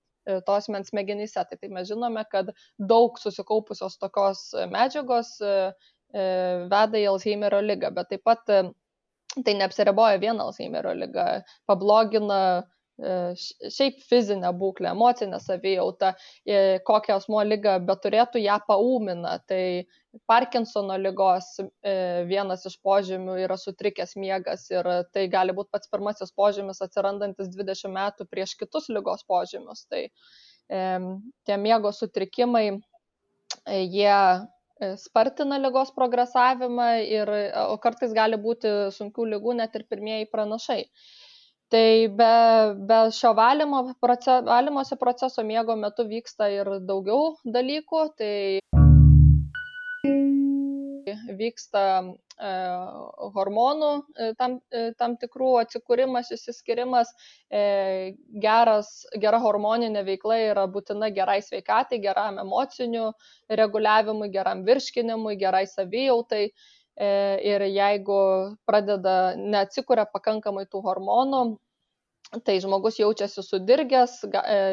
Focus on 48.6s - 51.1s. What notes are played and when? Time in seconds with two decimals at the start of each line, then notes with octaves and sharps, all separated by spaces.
48.73 D2 A#2 D3
49.55 F#6
50.04 C#4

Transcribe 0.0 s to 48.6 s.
tos mens smegenyse. Tai, tai mes žinome, kad daug susikaupusios tokios medžiagos veda į Alzheimerio lygą, bet taip pat tai neapsiriboja vien Alzheimerio lyga, pablogina šiaip fizinę būklę, emocinę savijautą, e, kokią asmo lygą beturėtų, ją paūmina. Tai Parkinsono lygos e, vienas iš požymių yra sutrikęs miegas ir tai gali būti pats pirmasis požymis atsirandantis 20 metų prieš kitus lygos požymius. Tai tie miego sutrikimai, jie spartina lygos progresavimą ir, o kartais gali būti sunkių lygų net ir pirmieji pranašai. Tai be, be šio valymo, proces, valymosi proceso miego metu vyksta ir daugiau dalykų, tai